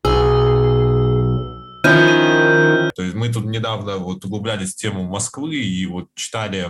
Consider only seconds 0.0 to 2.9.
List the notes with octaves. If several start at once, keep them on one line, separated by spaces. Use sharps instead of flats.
B1 G#4 E6
D#3 F3 C#4 E4 F6 G6 D#7
D#7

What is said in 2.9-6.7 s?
То есть мы тут недавно вот углублялись в тему Москвы и вот читали